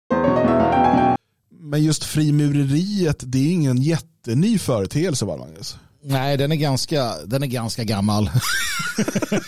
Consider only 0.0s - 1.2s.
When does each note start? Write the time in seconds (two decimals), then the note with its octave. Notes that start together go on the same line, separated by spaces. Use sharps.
0.10 E2 C5
0.24 B2 C#5
0.36 D#5
0.44 E2 E5
0.60 E2 F5
0.72 B2 G5
0.84 G#5
0.93 B2 G5